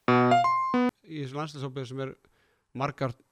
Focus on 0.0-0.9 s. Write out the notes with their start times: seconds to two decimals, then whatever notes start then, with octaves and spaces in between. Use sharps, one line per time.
0.08 B2
0.31 F5
0.44 C6
0.74 B3